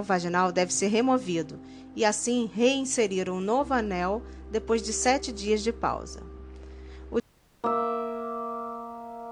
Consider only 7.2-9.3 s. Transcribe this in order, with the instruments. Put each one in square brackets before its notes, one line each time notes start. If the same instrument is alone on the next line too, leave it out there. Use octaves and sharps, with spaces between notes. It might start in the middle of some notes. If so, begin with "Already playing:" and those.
[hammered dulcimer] A#3 E5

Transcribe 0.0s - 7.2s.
vaginal deve ser removido e assim reinserir um novo anel depois de sete dias de pausa. O